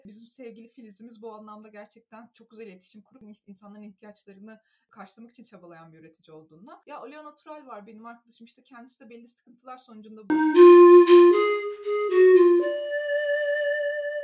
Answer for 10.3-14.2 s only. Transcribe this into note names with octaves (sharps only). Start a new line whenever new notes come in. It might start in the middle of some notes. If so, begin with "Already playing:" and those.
Already playing: D#4
F4
F4
G#4
G#4
F#4
F4
D5